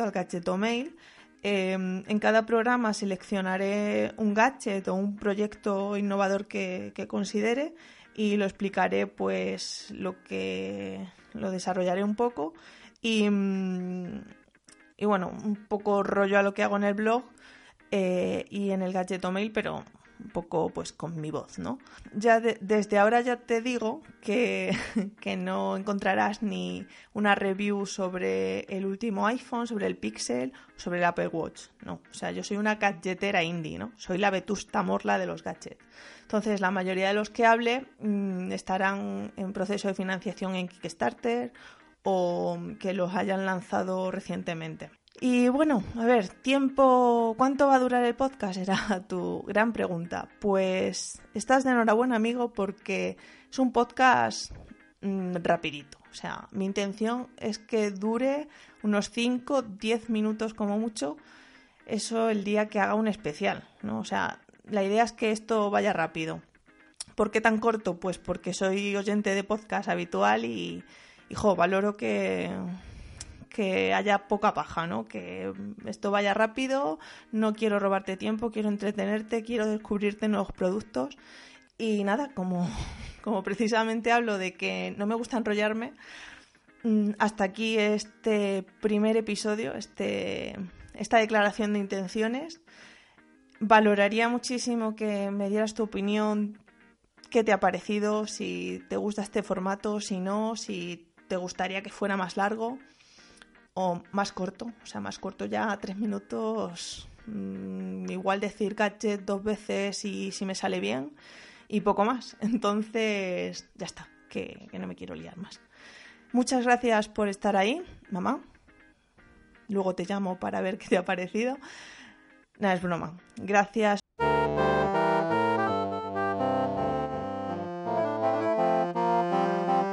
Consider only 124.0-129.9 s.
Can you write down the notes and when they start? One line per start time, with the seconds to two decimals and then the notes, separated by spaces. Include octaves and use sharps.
124.20 D2 A#4
124.57 G3 C5
124.93 E3 A#4
125.30 A2 A#4
125.57 G4
125.66 G2 A4
125.91 A4
126.02 G2
126.15 G4
126.39 C3 C4
126.76 D2 C4
127.12 G2
127.48 F3
127.85 A2 A#3
127.96 E4
128.04 D4
128.22 A3 C4
128.33 D4
128.40 E4
128.58 F3 C4
128.95 F3 A#3
129.31 G3 C4
129.67 G3 C4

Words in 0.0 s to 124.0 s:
al Gadgeto Mail, em, en cada programa seleccionaré un gadget o un proyecto innovador que, considere y lo explicaré, pues lo que lo desarrollaré un poco y, mm, y bueno, un poco rollo a lo que hago en el blog eh, y en el Gadgeto Mail, pero un poco pues con mi voz, ¿no? Ya desde ahora ya te digo que, que, no encontrarás ni una review sobre el último iPhone, sobre el Pixel, sobre el Apple Watch, no. O sea, yo soy una gadgetera indie, ¿no? Soy la vetusta morla de los gadgets. Entonces, la mayoría de los que hable mm, estarán en proceso de financiación en Kickstarter o que los hayan lanzado recientemente. Y bueno, a ver, tiempo, ¿cuánto va a durar el podcast? Era tu gran pregunta. Pues estás de enhorabuena, amigo, porque es un podcast mm, rapidito. O sea, mi intención es que dure unos 5, 10 minutos como mucho. Eso el día que haga un especial, ¿no? O sea, la idea es que esto vaya rápido. ¿Por qué tan corto? Pues porque soy oyente de podcast habitual y, hijo, valoro que que haya poca paja, ¿no? Que esto vaya rápido, no quiero robarte tiempo, quiero entretenerte, quiero descubrirte nuevos productos. Y nada, como, como precisamente hablo de que no me gusta enrollarme, mm, hasta aquí este primer episodio, este, esta declaración de intenciones. Valoraría muchísimo que me dieras tu opinión, qué te ha parecido, si te gusta este formato, si no, si te gustaría que fuera más largo o más corto, o sea, más corto ya, tres minutos, mm, igual decir gadget dos veces y si me sale bien y poco más. Entonces, ya está, que, no me quiero liar más. Muchas gracias por estar ahí, mamá. Luego te llamo para ver qué te ha parecido. Nada, es broma. Gracias